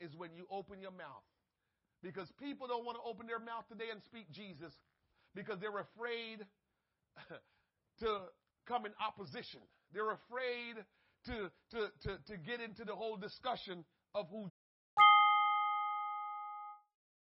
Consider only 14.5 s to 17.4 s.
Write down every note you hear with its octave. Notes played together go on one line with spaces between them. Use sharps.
G#5 D#6 C7 G7